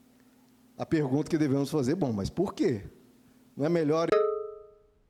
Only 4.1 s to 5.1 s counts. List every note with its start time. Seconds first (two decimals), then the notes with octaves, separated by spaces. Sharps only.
4.12 G#4 A4 D#5 D#6 E6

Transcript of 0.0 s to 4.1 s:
A pergunta que devemos fazer, bom, mas por quê? Não é melhor